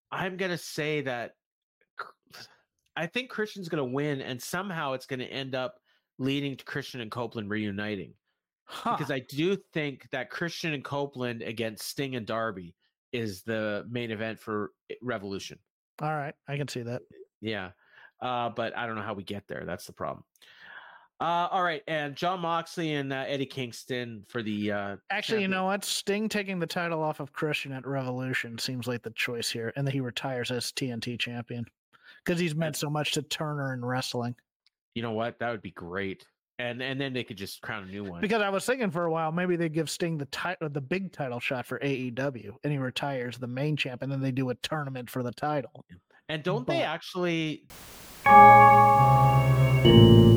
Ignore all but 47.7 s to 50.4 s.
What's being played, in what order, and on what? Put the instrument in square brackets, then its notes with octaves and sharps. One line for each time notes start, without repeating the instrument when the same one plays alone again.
[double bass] A#1 G#3 [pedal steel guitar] C#5 [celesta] G#5 D6
[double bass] C#2 C3
[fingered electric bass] A1 A#2 [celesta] F4 F#7